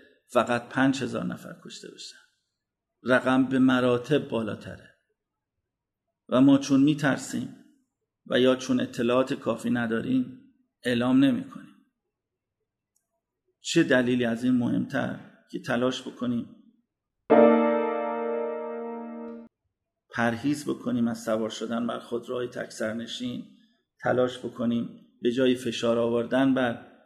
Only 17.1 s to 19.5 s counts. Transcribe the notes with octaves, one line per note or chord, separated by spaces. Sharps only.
A#3 D#4 A4 D5 F5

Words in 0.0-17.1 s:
فقط 5000 نفر کشته بشن؟ رقم به مراتب بالاتره. و ما چون میترسیم و یا چون اطلاعات کافی نداریم اعلام نمی کنیم. چه دلیلی از این مهمتر که تلاش بکنیم